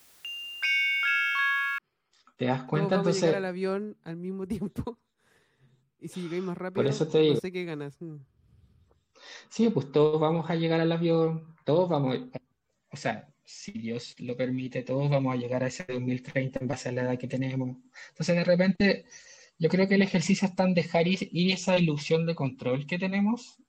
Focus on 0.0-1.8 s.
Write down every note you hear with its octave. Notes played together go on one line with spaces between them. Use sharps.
F7
G6 C#7 D#7 F7
F6 G#6 E7
C#6 G#6